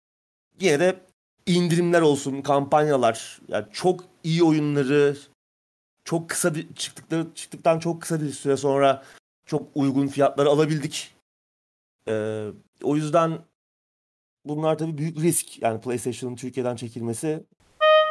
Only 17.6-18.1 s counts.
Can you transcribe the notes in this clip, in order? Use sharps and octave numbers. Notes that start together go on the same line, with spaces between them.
D#5